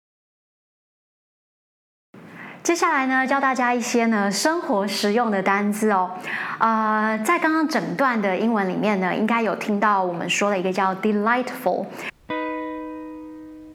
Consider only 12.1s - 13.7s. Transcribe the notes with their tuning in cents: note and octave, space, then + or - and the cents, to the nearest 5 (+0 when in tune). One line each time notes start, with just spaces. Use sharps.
D#4 +0 B4 +0